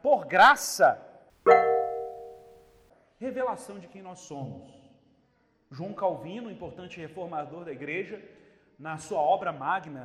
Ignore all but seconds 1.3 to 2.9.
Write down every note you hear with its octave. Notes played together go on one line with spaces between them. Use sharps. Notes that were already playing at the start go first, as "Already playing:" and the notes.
G4 A#4 D#5 F5 F#5